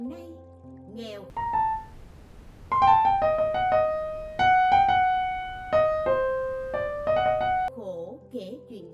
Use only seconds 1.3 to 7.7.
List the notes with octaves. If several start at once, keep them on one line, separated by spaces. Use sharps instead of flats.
A#5
A5
C6
G5
A5
G5
D#5
D#5
F#5
D#5
F#5
G5
F#5
D#5
C5
D5
D#5
F#5
D#5
F#5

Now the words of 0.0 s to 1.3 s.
nay, nghèo